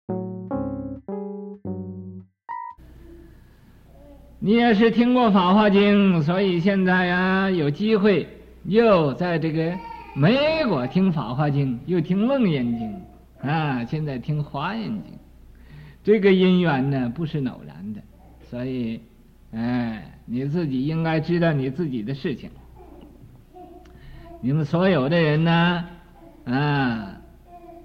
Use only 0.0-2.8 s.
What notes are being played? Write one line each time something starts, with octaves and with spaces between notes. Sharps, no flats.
A2 F#3
C#2 G#2 C4 C#4
G3 G#4
G2 F#3
A#5 B5